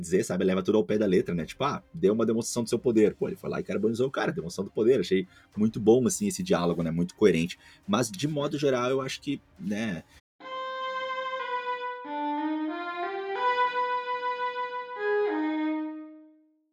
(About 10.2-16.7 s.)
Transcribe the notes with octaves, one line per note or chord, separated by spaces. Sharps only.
C5
B4
D4
D#4
F4
G4
B4
B4
G#4
D#4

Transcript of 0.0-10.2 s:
dizer, sabe? Leva tudo ao pé da letra, né? Tipo, ah, deu uma demonstração do seu poder. Pô, ele foi lá e carbonizou o cara, demonstração do poder. Achei muito bom, assim, esse diálogo, né? Muito coerente. Mas, de modo geral, eu acho que, né,